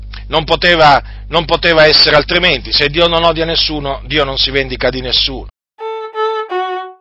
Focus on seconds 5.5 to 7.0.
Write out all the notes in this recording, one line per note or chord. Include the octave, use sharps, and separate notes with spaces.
A4
A4
F#4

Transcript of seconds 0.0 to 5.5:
non poteva, non poteva, essere altrimenti. Se Dio non odia nessuno, Dio non si vendica di nessuno.